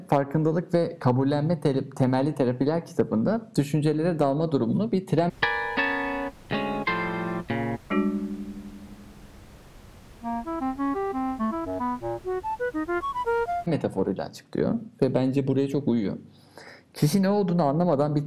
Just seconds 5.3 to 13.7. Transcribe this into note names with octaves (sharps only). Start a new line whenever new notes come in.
A#4 B4 D5 G#5
B3 C#4 A#4 C#5 A5
D2 G#3 C#4
A2 F3 G3 A4 C5 C6
A#2 C#3
G3 G#3 D4 F#4
A#3
E4
C4
C#4
G4
C4
A3
E4
F#2
B3
A#2
F#4
A5
B4
D#4
F4
C#6
B5
A#4
F5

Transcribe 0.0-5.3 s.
farkındalık ve kabullenme temelli terapiler kitabında düşüncelere dalma durumunu bir tren